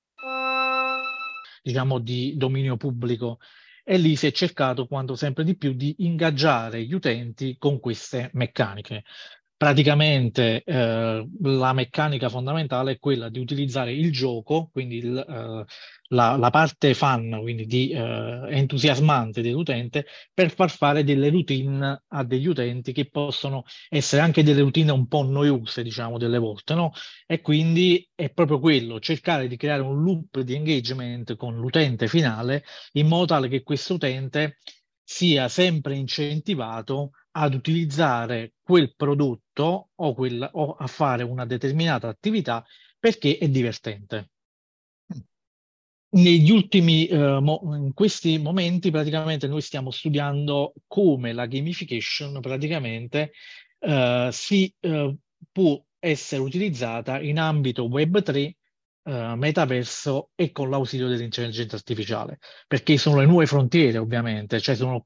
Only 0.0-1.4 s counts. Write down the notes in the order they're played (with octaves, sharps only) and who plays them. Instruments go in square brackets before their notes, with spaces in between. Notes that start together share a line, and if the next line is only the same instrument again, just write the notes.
[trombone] C4 [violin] E6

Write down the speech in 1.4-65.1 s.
diciamo, di dominio pubblico e lì si è cercato quanto sempre di più di ingaggiare gli utenti con queste meccaniche. Praticamente eh, la meccanica fondamentale è quella di utilizzare il gioco, quindi il, eh, la, la, parte fun, quindi di eh, entusiasmante dell'utente, per far fare delle routine a degli utenti che possono essere anche delle routine un po' noiose, diciamo, delle volte, no? E quindi è proprio quello, cercare di creare un loop di engagement con l'utente finale in modo tale che questo utente sia sempre incentivato ad utilizzare quel prodotto o, quel, o a fare una determinata attività perché è divertente. Negli ultimi, uh, mo, in questi momenti praticamente noi stiamo studiando come la gamification praticamente uh, si uh, può essere utilizzata in ambito Web3 uh, metaverso e con l'ausilio dell'intelligenza artificiale, perché sono le nuove frontiere ovviamente, cioè sono